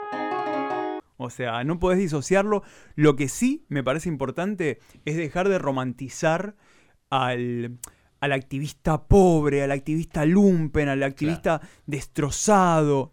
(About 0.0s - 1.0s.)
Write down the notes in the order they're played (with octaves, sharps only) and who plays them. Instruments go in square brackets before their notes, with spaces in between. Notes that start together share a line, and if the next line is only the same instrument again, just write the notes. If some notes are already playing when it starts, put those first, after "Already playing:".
Already playing: [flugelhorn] G#4
[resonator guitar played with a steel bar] C4 D#4
F#4
F4
D#4
C#4 F4
D#4 F#4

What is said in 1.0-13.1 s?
O sea, no podés disociarlo. Lo que sí me parece importante es dejar de romantizar al, al activista pobre, al activista lumpen, al activista destrozado.